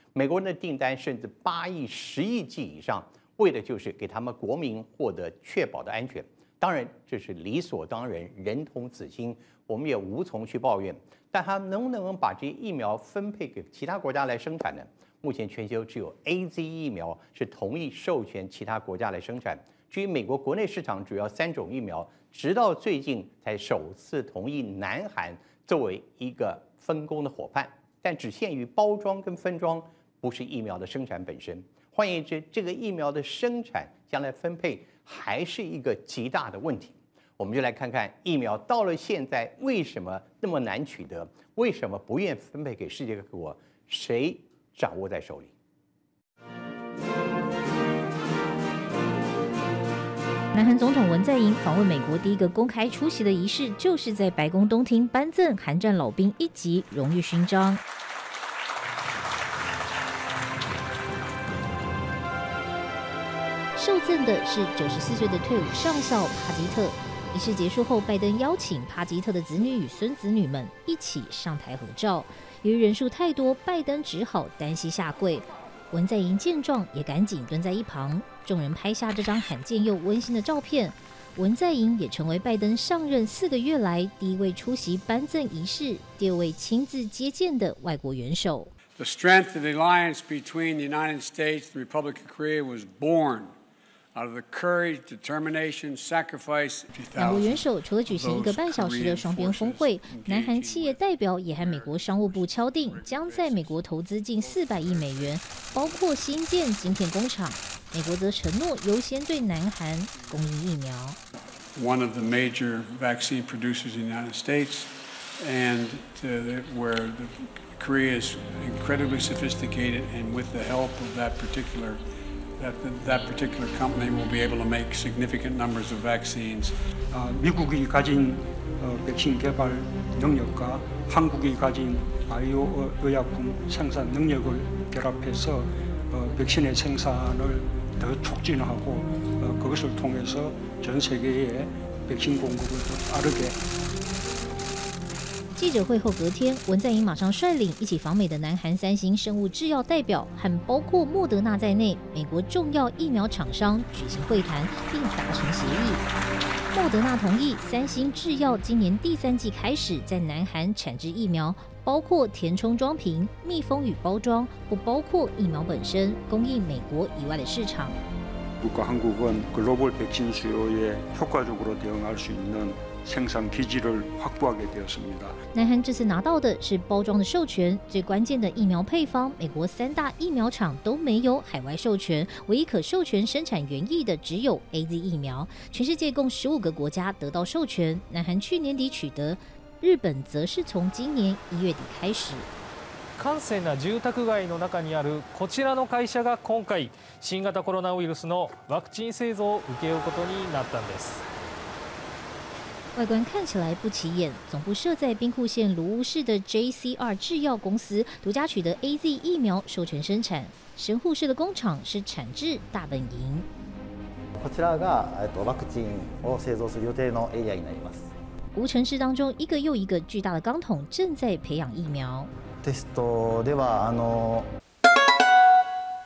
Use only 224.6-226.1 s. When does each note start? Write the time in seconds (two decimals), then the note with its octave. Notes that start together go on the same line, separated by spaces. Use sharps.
224.84 F5
224.96 C#5
225.08 B5
225.20 F#5